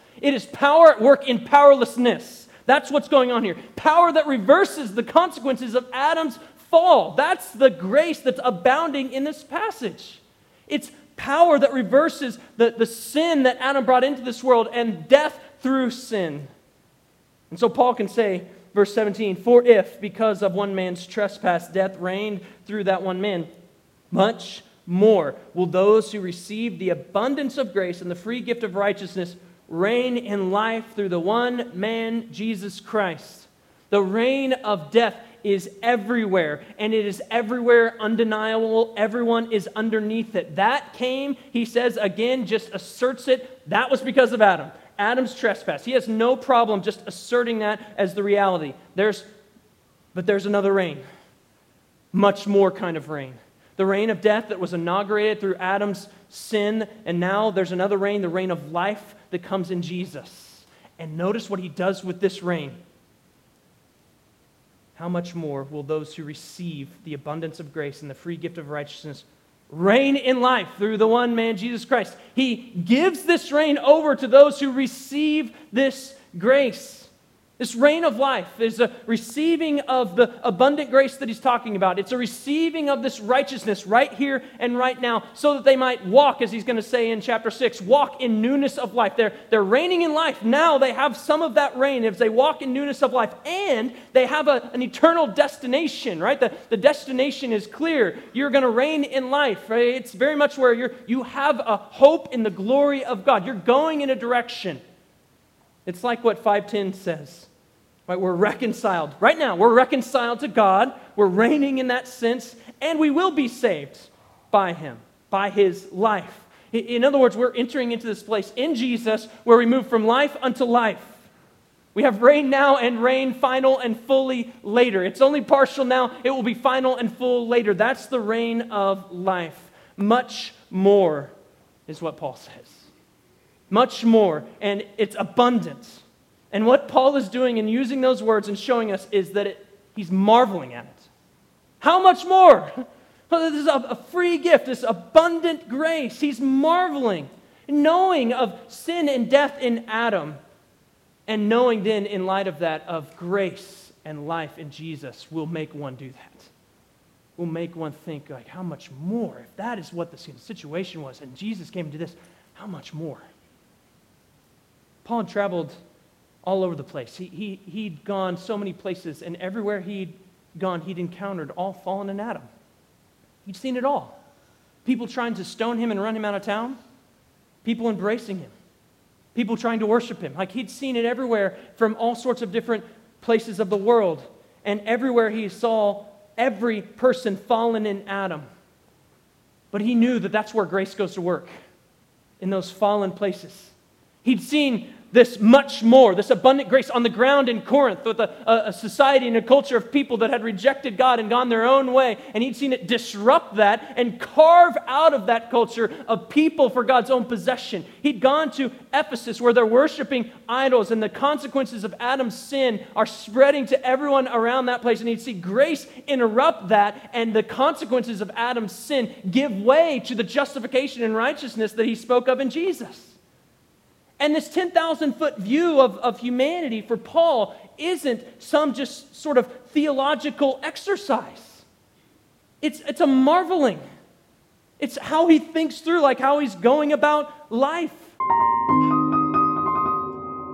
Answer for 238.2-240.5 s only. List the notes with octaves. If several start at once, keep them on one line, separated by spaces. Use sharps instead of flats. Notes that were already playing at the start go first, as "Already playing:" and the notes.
Already playing: C6
A#5
C6
D#3 C4 D#4 C6
D#6
D#6
D#6
D#6
C6
D#6
D#6